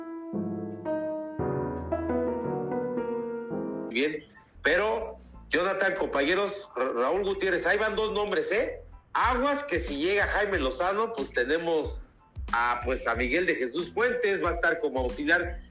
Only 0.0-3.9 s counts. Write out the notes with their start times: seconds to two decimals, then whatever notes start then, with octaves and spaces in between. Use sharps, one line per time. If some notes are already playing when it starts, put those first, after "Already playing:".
Already playing: E4
0.33 G#2 F3 A3
0.85 D#4 D#5
1.39 E2 C#3 F#3 B3 D4
1.92 E4 E5
2.09 B3 B4
2.27 A#3 A#4
2.44 D3 F#3 A#3 D4 A#4
2.71 B3 B4
2.97 A#3 A#4
3.50 E3 G#3 C4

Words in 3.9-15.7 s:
bien, pero Jonathan, compañeros, Raúl Gutiérrez, ahí van dos nombres, ¿eh? Aguas, que si llega Jaime Lozano, pues tenemos a, pues a Miguel de Jesús Fuentes, va a estar como auxiliar,